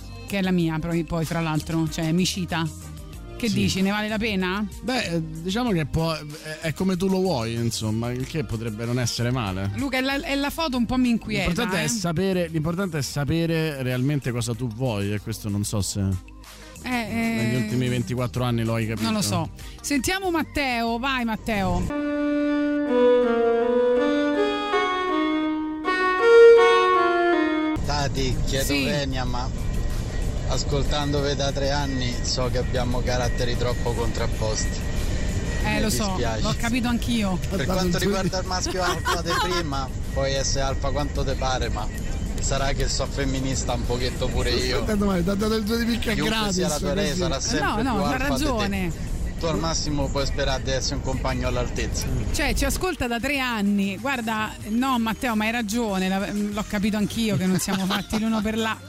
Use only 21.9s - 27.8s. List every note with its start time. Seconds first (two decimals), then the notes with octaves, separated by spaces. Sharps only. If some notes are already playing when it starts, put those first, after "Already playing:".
Already playing: D4
22.87 B3
23.25 A#3
23.62 B3
23.98 D4
24.36 G#4
24.73 F#4
25.11 D#4
25.85 F#4
26.21 A#4
26.59 F#4
26.96 F4
27.33 D#4